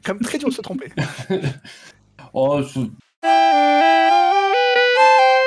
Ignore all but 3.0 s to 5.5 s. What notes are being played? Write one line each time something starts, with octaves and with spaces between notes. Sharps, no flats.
E4 G5
D4
E4
F4
G4
B4
B4
C5 A5
G5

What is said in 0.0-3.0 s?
Quand même très dur de se tromper. oh,